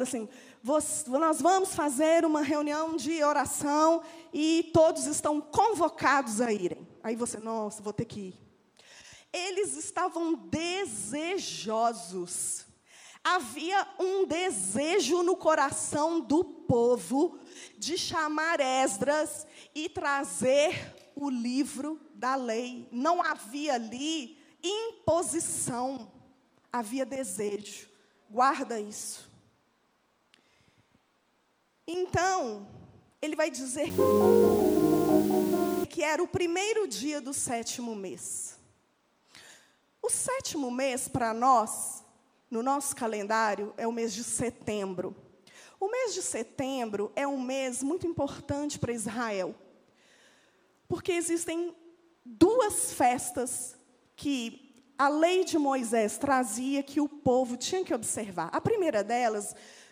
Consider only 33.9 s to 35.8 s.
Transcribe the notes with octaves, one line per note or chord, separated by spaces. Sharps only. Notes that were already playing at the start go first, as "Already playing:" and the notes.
Already playing: F#2
G#4 C5
G#3
F#4 A#4
A#1 F4 G#4
D#4 F#4
D#3 F4
F4
G#2 D#4 F#4
D#4 F#4
F#3
F4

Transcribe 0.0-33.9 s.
assim: Nós vamos fazer uma reunião de oração e todos estão convocados a irem. Aí você, nossa, vou ter que ir. Eles estavam desejosos. Havia um desejo no coração do povo de chamar Esdras e trazer o livro da lei. Não havia ali imposição, havia desejo. Guarda isso. Então, ele vai dizer